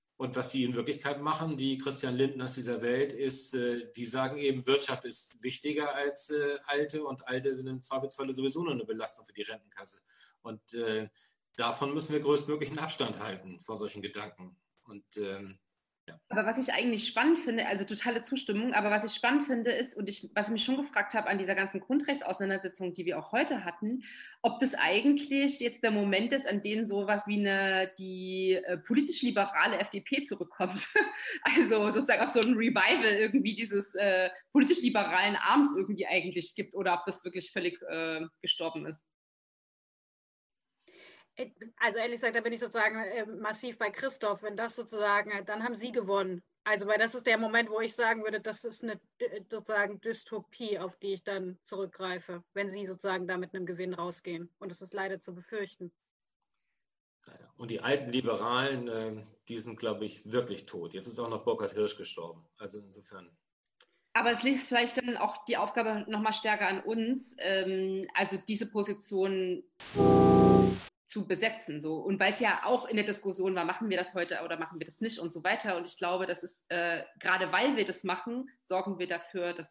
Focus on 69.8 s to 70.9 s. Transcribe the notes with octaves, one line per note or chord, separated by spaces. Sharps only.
B1 F#2 E3 G4